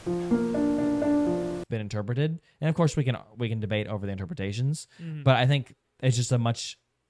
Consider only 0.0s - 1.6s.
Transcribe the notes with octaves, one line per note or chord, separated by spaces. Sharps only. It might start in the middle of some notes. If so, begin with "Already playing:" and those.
F3
A#3
D4
D4
D4
F3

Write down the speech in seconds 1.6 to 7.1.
been interpreted. And of course we can we can debate over the interpretations, mm-hmm. but I think it's just a much